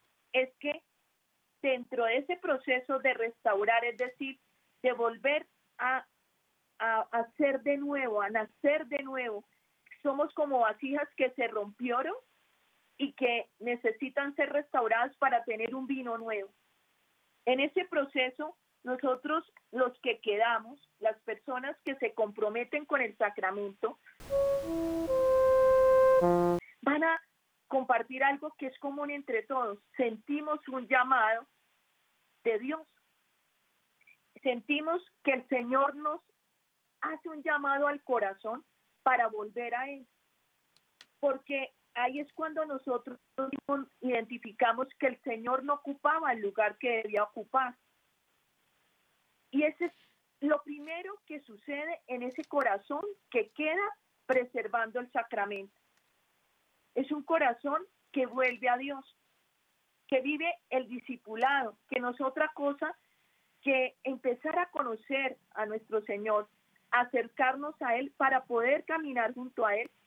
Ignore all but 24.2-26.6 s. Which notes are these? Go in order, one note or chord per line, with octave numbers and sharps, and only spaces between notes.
C#5
E4
C5
F3